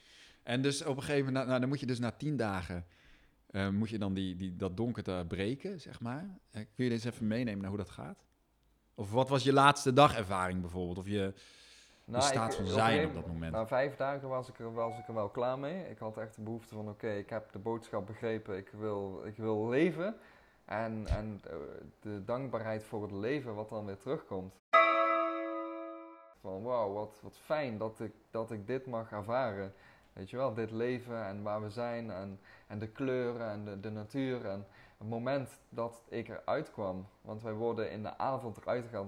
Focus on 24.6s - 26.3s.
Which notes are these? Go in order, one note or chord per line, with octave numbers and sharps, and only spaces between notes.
E4 C#5 D#6 E6